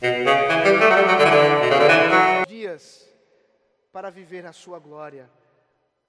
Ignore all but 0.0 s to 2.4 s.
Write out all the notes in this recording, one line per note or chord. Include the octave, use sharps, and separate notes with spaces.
B2
C#3
E3
G3
A3
F#3
G3
F#3
D3
E3
D3
B2
C#3
D3
E3
F#3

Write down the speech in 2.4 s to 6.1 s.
dias para viver a sua glória.